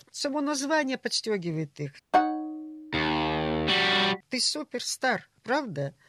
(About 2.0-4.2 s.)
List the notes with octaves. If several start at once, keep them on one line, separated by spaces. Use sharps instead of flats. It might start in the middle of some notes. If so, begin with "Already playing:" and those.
D#4 C#5 F#5
D#2
G3 F#4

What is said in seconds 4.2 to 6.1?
Ты суперстар, правда?